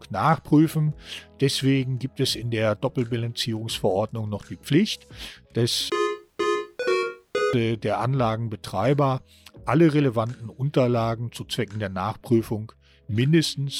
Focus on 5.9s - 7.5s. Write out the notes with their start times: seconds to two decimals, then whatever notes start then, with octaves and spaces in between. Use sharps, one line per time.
5.92 F4 G#4
6.39 F4 G#4
6.79 B4
6.87 F#4 A#4
7.35 G#4 B4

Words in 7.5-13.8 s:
äh, der Anlagenbetreiber alle relevanten Unterlagen zu Zwecken der Nachprüfung mindestens